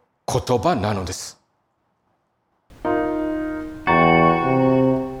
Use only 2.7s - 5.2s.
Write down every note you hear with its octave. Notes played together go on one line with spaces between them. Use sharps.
D#4 F4 A#4
E2 F#4 G5 A#5 A6
C3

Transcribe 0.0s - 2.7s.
言葉なのです。